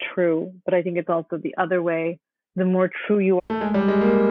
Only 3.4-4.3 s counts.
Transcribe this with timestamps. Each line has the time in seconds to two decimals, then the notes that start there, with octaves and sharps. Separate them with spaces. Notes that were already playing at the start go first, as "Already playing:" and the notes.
3.50 A3
3.61 G#3
3.74 G3
3.88 G#3
4.01 A#3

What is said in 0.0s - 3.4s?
true, but I think it's also the other way. The more true you